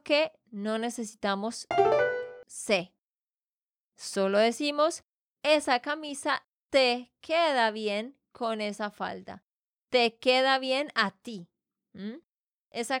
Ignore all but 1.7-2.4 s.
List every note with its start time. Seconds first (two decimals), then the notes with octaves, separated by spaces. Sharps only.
1.71 F5
1.78 G4
1.85 A4
1.92 D5
1.99 B4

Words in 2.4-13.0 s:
se. Solo decimos, esa camisa te queda bien con esa falda. Te queda bien a ti. Esa